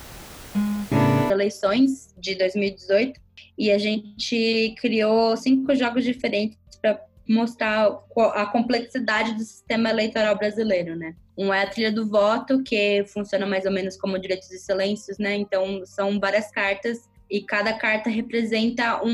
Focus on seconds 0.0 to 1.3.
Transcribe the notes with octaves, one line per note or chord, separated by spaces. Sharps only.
G#3
A2 C#3 B3 D4 E4 G#4 A#4 D5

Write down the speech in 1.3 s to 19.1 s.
eleições de 2018. E a gente criou cinco jogos diferentes mostrar a complexidade do sistema eleitoral brasileiro, né? Um é a trilha do voto, que funciona mais ou menos como direitos e silêncios, né? Então, são várias cartas e cada carta representa um